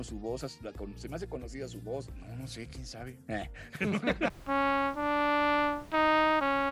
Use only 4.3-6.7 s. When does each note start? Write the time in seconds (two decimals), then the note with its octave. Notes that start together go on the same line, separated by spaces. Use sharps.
4.48 C#4
4.96 D4
5.93 D#4
6.41 C#4